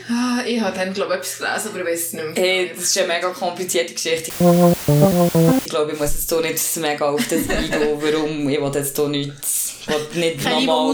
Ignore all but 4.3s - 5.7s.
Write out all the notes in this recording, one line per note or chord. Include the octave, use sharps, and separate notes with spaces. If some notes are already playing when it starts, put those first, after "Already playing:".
F3
D3
G3
F3
E3
C4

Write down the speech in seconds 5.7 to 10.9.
Ich glaube, ich muss jetzt hier nicht mega auf das eingehen, warum. Ich will jetzt hier nichts, ich will nicht Keine nochmal...